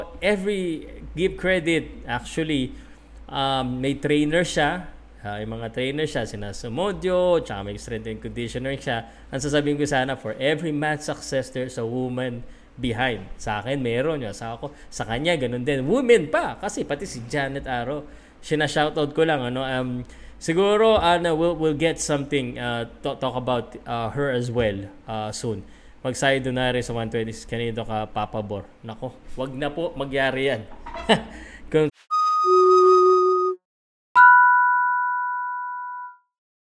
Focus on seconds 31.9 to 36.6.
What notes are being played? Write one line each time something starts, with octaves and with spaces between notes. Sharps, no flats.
D#6
F#4
B5 F6 F#6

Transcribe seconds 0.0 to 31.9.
every, give credit, actually, um, may trainer siya, uh, yung mga trainer siya, sina Sumodio, tsaka may strength and conditioner siya. Ang sasabihin ko sana, for every man's success, there's a woman behind. Sa akin, meron yun. Sa ako, sa kanya, ganun din. Women pa, kasi pati si Janet Aro, sina-shoutout ko lang, ano, um, Siguro, ano, we'll, we'll get something, uh, talk, talk about uh, her as well uh, soon. Magsayo doon na rin sa 120 kanino ka papabor. Nako, wag na po magyari yan. Kung